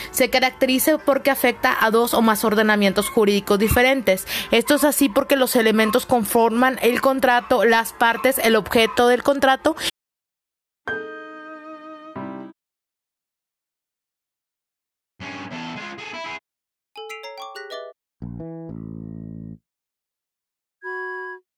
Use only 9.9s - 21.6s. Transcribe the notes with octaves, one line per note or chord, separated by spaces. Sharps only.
D#4 G#4 A4 D#5 G6
C3 G3 D#4 E4
G2 C#4
E2 A4
G#3 F4
G#4 A4
E4
E4 G#4
A4 G#5
E6 B6 C7 D7 D#7 F7
C#5 A#5 C7
G5 C#6 D6
G4 G#4 F#6 A#6 B6
B4 D#5 E5 D6 A6 G7
A#1
E3
A1
F#4 B5 G#6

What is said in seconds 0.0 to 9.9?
Se caracteriza porque afecta a dos o más ordenamientos jurídicos diferentes. Esto es así porque los elementos conforman el contrato, las partes, el objeto del contrato